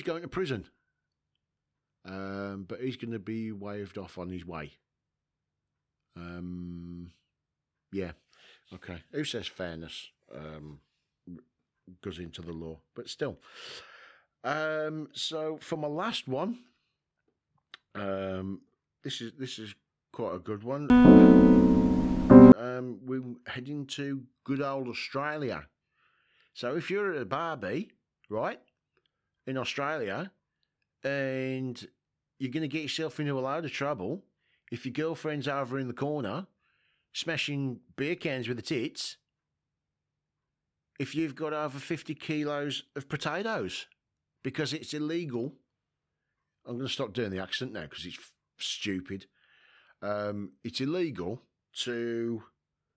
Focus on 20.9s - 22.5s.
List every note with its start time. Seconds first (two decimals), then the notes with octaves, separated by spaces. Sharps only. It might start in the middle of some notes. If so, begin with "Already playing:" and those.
Already playing: B3
21.04 F#3 A3 C4 D#4
22.30 B2 G3 C4